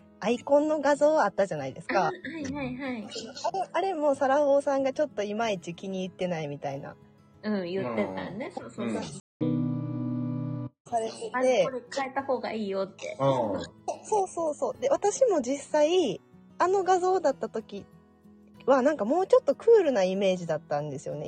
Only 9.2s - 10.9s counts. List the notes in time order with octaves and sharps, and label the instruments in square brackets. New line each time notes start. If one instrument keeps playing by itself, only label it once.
[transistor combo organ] B2 D4 [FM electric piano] D#3 B3